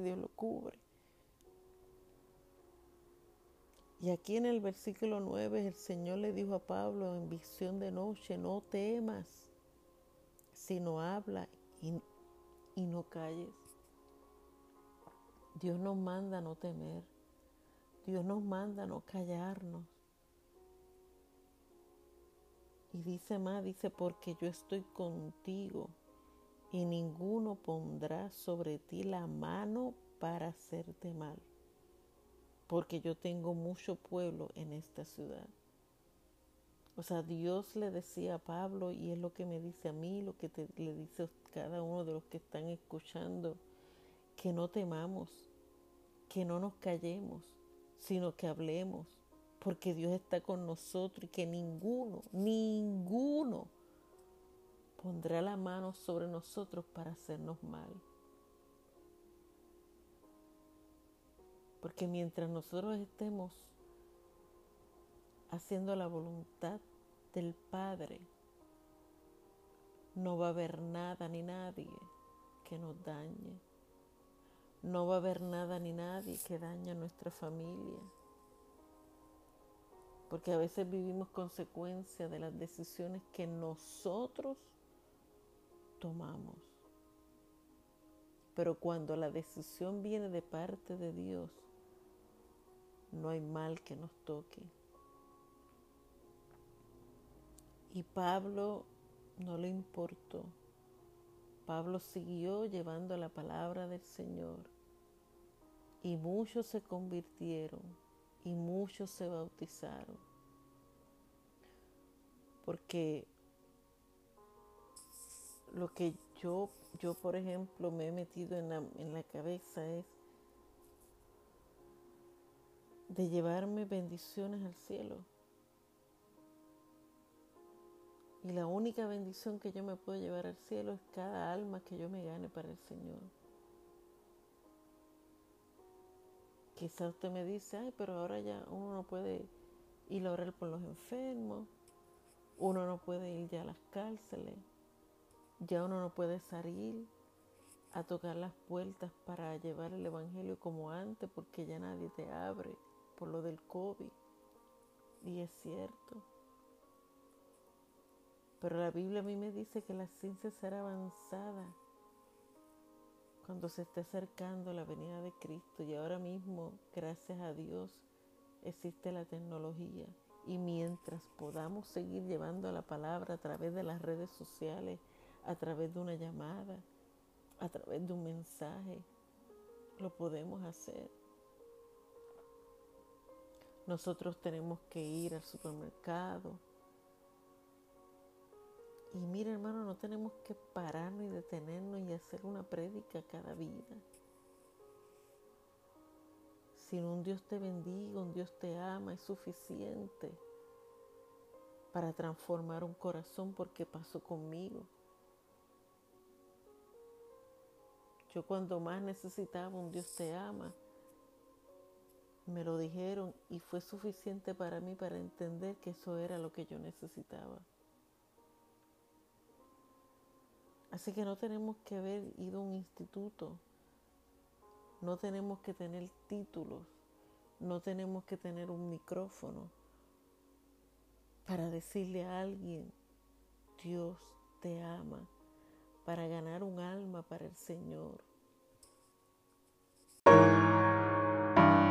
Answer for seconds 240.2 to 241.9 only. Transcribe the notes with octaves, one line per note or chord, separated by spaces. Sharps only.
G#2 E3 A#4 C#5
G2 E3